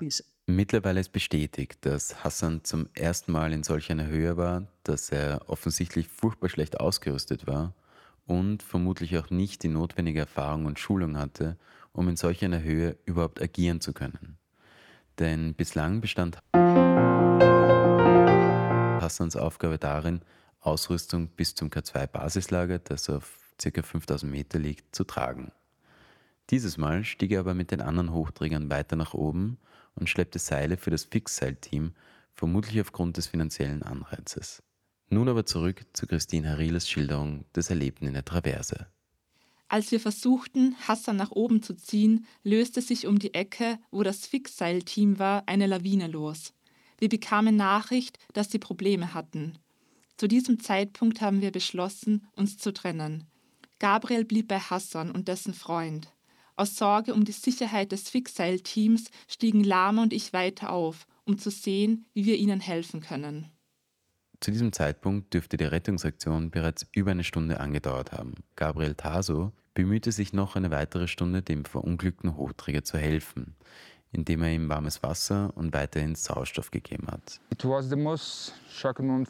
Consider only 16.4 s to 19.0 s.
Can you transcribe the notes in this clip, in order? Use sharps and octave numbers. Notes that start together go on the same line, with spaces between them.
F3 F4
C4
A#2
F3
A#2 C5
A#2
C5
F3
A#4
F3
F4
A#2 G4
A#2
A#2